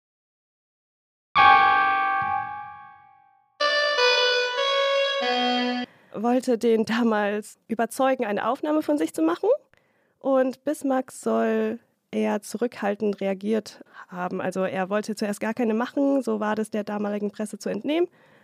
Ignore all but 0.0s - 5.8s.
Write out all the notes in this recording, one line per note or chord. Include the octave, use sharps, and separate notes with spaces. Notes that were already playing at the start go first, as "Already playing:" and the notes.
G5 G#5 C#6 D6
D5
B4
B4
C#5
B3